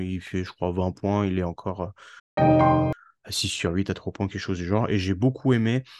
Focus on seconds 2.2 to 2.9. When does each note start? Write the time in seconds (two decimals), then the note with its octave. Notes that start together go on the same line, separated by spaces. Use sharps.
2.37 F1 D#2 D#3 D#5 G5
2.59 G5 C6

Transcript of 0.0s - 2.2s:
Il fait, je crois, 20 points. Il est encore euh,